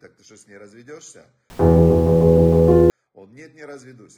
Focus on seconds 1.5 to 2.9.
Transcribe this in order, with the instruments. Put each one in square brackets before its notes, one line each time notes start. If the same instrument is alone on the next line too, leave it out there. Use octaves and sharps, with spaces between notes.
[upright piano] E2
E2
E2
E2
E2
E2
E2
F4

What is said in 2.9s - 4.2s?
Он, нет, не разведусь.